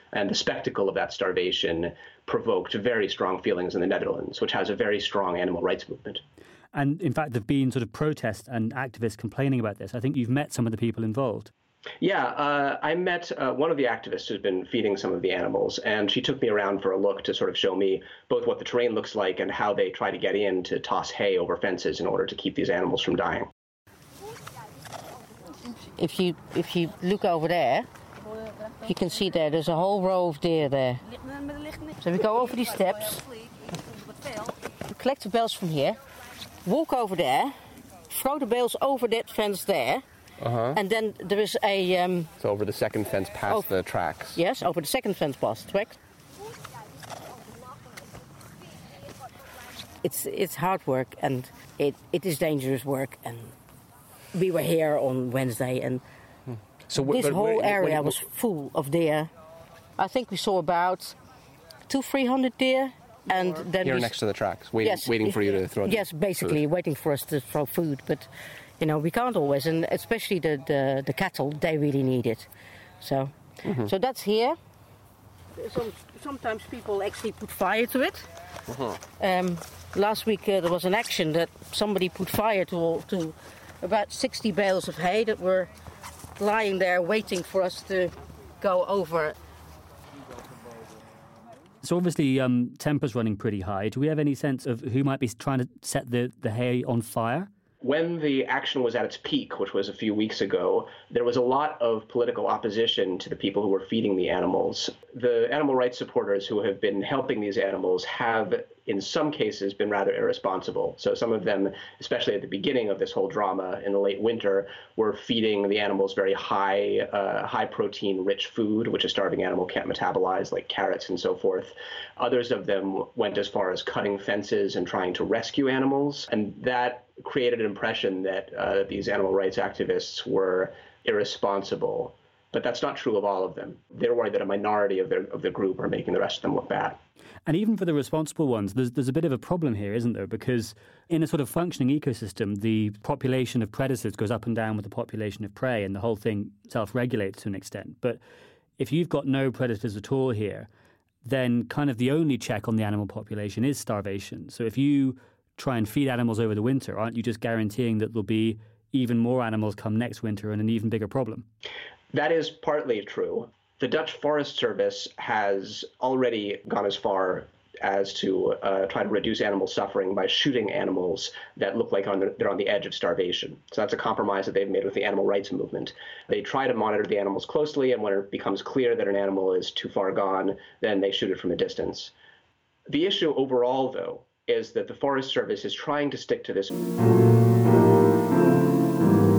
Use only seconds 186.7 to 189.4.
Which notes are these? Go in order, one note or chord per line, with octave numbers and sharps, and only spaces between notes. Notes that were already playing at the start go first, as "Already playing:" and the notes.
Already playing: F3 A#3 C#4 E4
A#2 F#3 A3
A2 F3 A#3 D#4 G4
C#3 F3 A3 C4 E4
G#2 E3 G3 A#3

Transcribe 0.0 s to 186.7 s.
And the spectacle of that starvation provoked very strong feelings in the Netherlands, which has a very strong animal rights movement. And in fact, there have been sort of protests and activists complaining about this. I think you've met some of the people involved. Yeah, uh, I met uh, one of the activists who's been feeding some of the animals, and she took me around for a look to sort of show me both what the terrain looks like and how they try to get in to toss hay over fences in order to keep these animals from dying. If you if you look over there, you can see there. There's a whole row of deer there. So we go over these steps, collect the bales from here, walk over there, throw the bales over that fence there Uh-huh. and then there is a um, So over the second fence past Oh. the tracks. yes over the second fence past the tracks. It's it's hard work and it, it is dangerous work and we were here on Wednesday and So this whole wh- area was full of deer. I think we saw about two three hundred deer and then here next to the tracks, waiting, yes, waiting for you to throw. Yes, basically food. waiting for us to throw food, but you know we can't always, and especially the the, the cattle they really need it. So, Mm-hmm. so that's here. Some, sometimes people actually put fire to it. Mm-hmm. Um, last week uh, there was an action that somebody put fire to to about sixty bales of hay that were lying there waiting for us to go over. So obviously, um, temper's running pretty high. Do we have any sense of who might be trying to set the, the hay on fire? When the action was at its peak, which was a few weeks ago, there was a lot of political opposition to the people who were feeding the animals. The animal rights supporters who have been helping these animals have, in some cases, been rather irresponsible. So some of them, especially at the beginning of this whole drama in the late winter, were feeding the animals very high, uh, high protein rich food, which a starving animal can't metabolize, like carrots and so forth. Others of them went as far as cutting fences and trying to rescue animals, and that created an impression that uh, these animal rights activists were irresponsible. But that's not true of all of them. They're worried that a minority of their of the group are making the rest of them look bad. And even for the responsible ones, there's, there's a bit of a problem here, isn't there? Because in a sort of functioning ecosystem, the population of predators goes up and down with the population of prey, and the whole thing self regulates to an extent. But if you've got no predators at all here, then kind of the only check on the animal population is starvation. So if you try and feed animals over the winter, aren't you just guaranteeing that there'll be even more animals come next winter and an even bigger problem? That is partly true. The Dutch Forest Service has already gone as far as to uh, try to reduce animal suffering by shooting animals that look like on the, they're on the edge of starvation. So that's a compromise that they've made with the animal rights movement. They try to monitor the animals closely, and when it becomes clear that an animal is too far gone, then they shoot it from a distance. The issue overall, though, is that the Forest Service is trying to stick to this